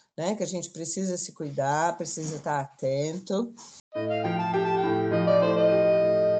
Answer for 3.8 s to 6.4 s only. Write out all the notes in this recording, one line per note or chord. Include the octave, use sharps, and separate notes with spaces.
A2 D#5
F5
F3 G5
A5
G4 G5
A5
G5
A2
F3 D#5
D5
A2 C5
D#5
G4
A2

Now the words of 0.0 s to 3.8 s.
né? Que a gente precisa se cuidar, precisa estar atento.